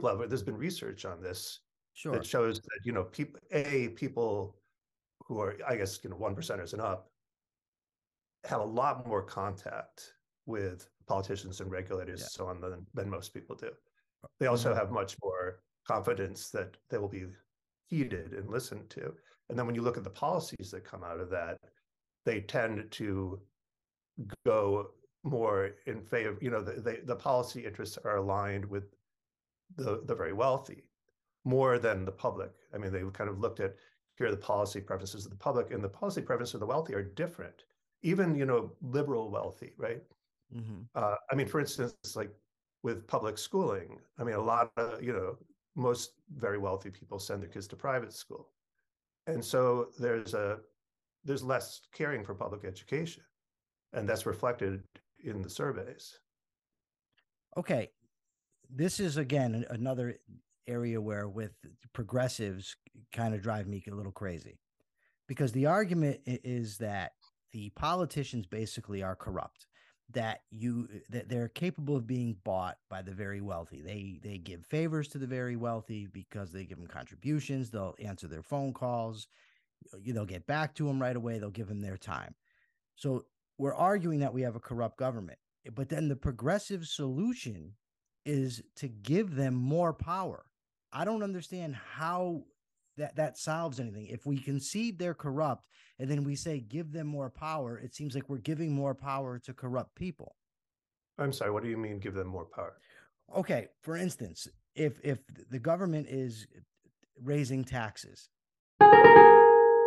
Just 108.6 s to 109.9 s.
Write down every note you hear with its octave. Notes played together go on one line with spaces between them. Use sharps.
G#4
A#4
A#4
G#4